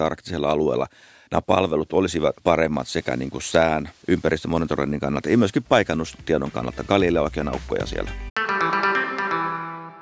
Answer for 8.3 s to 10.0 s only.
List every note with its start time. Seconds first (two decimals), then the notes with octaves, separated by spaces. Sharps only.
8.37 A3
8.49 G3
8.61 E3
8.73 G3
8.83 G3
8.95 C4
9.18 G3
9.31 E3